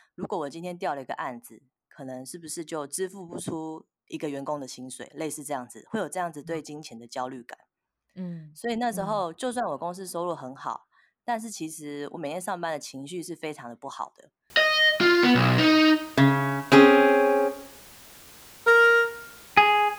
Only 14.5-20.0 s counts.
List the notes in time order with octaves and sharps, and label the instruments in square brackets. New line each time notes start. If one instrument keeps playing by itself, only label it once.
[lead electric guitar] D#5
F4
B3
B1
D#4
[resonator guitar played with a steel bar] C#3
C4 C#4 G#4
[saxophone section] A#4
[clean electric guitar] G#4